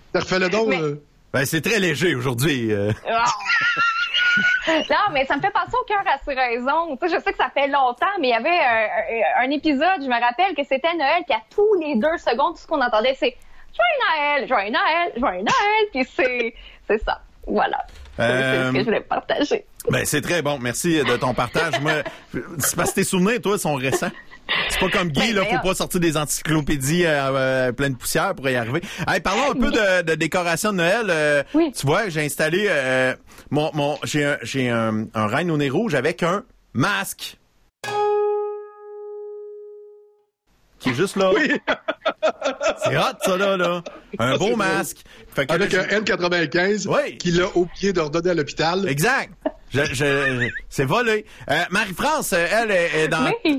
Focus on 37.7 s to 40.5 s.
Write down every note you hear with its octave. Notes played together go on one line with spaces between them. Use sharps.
G#4 G#5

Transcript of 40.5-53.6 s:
qui est juste là. C'est hot, ça, là, là. Un beau masque. Fait que Avec là, un N95 Oui. qu'il a au pied d'ordonner à l'hôpital. Exact. Je, je, c'est volé. Euh, Marie-France, euh, elle est, est dans, Oui.